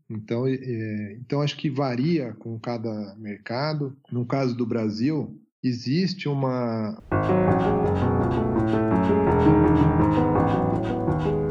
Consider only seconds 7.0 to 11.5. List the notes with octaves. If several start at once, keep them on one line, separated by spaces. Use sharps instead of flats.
G#1
F#3
A1
G#3
F#1
B2
C#2
A3
A2
A3
F#2
G#3
E1
D#3
E1
D#3
G#2
B3
A1
F#3
A2
B3
D#2
G#3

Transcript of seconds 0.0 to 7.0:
Então, é, então acho que varia com cada mercado. No caso do Brasil, existe uma,